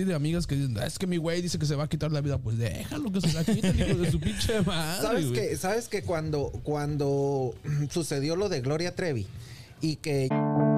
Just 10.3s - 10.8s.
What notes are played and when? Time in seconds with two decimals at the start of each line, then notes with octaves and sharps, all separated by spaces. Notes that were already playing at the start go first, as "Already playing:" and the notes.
Already playing: D3 A3
10.56 D3 A3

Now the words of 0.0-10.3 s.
de amigas que dicen, "Ah, es que mi güey dice que se va a quitar la vida. Pues déjalo que se la quite, hijo de su pinche madre. ¿Sabes que, ¿Sabes que cuando, cuando sucedió lo de Gloria Trevi y que